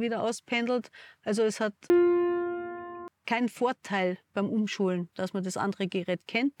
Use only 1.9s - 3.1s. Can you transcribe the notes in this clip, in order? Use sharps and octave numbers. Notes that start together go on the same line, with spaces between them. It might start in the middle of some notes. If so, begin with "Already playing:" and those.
Already playing: F4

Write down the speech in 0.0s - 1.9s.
wieder auspendelt. Also es hat